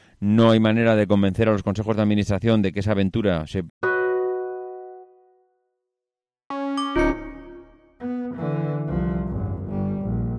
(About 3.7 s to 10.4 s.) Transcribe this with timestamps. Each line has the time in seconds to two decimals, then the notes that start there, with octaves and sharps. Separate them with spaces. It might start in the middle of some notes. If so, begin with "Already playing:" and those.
3.83 F#4 B4 D#5
6.50 C#4
6.78 D6
6.96 D1 D#4 F4 C#7
8.00 B3
8.35 D3 E3
8.87 C2 F3
9.28 G#1 F#2
9.66 G1 G3
10.02 A#1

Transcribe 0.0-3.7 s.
no hay manera de convencer a los consejos de administración de que esa aventura se